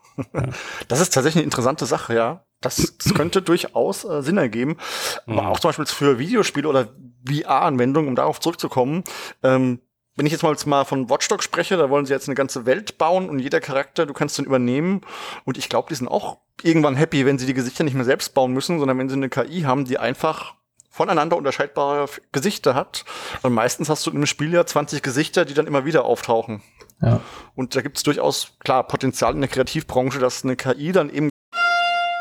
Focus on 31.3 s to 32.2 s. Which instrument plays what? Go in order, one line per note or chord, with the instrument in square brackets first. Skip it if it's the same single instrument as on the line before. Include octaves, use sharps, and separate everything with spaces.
[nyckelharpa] F5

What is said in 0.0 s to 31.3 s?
Ja. Das ist tatsächlich eine interessante Sache, ja. Das, das könnte durchaus äh, Sinn ergeben. Aber mhm. auch zum Beispiel für Videospiele oder VR-Anwendungen, um darauf zurückzukommen, ähm, wenn ich jetzt mal, mal von Watchdog spreche, da wollen sie jetzt eine ganze Welt bauen und jeder Charakter, du kannst den übernehmen. Und ich glaube, die sind auch irgendwann happy, wenn sie die Gesichter nicht mehr selbst bauen müssen, sondern wenn sie eine KI haben, die einfach voneinander unterscheidbare Gesichter hat. Und meistens hast du in einem Spiel ja 20 Gesichter, die dann immer wieder auftauchen. Ja. Und da gibt es durchaus, klar, Potenzial in der Kreativbranche, dass eine KI dann eben